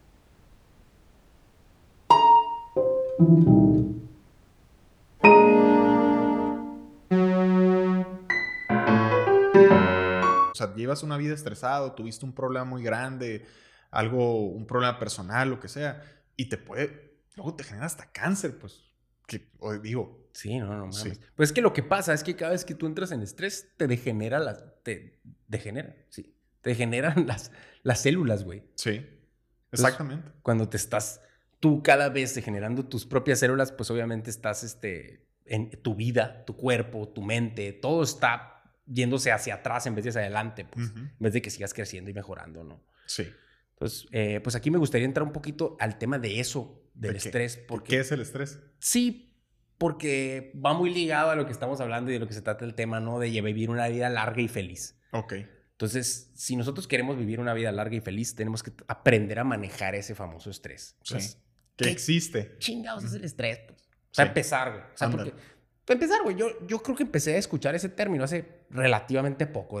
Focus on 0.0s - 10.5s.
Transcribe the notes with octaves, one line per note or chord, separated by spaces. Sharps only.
A#5
C5
D3 E3 F3
D#1 C2 D#4
G#3 A#3 D4 A#5 D#7
F#3
B6
C#2
A2
B4
G4
G3
F#2
C#6